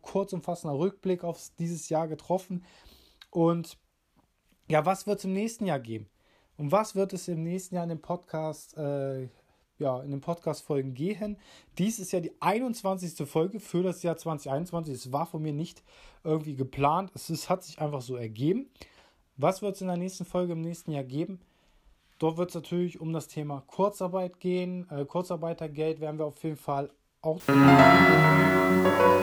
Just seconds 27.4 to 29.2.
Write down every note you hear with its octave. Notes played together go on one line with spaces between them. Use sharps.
C#3
F2 F5
F#2 E5
F#3
D#3
F#2
F#3
F#2
F#3
G2 C#5
F#3 B4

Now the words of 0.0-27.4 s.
kurz umfassender Rückblick auf dieses Jahr getroffen. Und ja, was wird es im nächsten Jahr geben? Und was wird es im nächsten Jahr in dem Podcast äh, ja, in den Podcast-Folgen gehen. Dies ist ja die 21. Folge für das Jahr 2021. Es war von mir nicht irgendwie geplant. Es ist, hat sich einfach so ergeben. Was wird es in der nächsten Folge im nächsten Jahr geben? Dort wird es natürlich um das Thema Kurzarbeit gehen. Äh, Kurzarbeitergeld werden wir auf jeden Fall auch